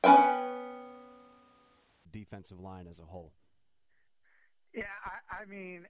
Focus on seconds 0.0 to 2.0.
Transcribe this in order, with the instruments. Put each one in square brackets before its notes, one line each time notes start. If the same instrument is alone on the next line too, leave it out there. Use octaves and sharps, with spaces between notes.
[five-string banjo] B3 C#4 B4 E5 G5